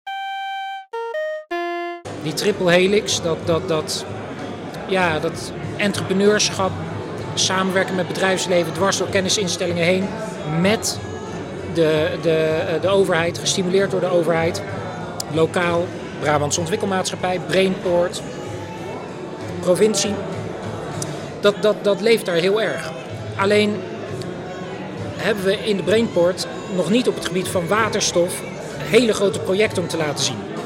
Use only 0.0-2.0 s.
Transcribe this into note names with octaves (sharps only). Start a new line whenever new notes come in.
G5
A#4
D#5
F4